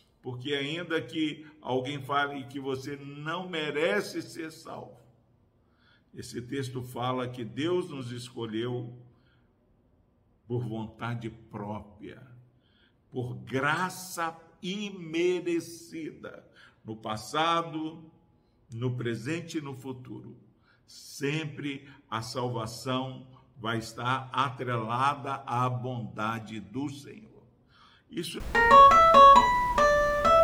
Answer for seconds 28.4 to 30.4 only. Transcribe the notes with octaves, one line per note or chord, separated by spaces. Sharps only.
A#4
C#5
E5
C#5
B5
D5
E5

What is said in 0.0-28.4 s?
porque ainda que alguém fale que você não merece ser salvo, esse texto fala que Deus nos escolheu por vontade própria, por graça imerecida, no passado, no presente e no futuro. Sempre a salvação vai estar atrelada à bondade do Senhor. Isso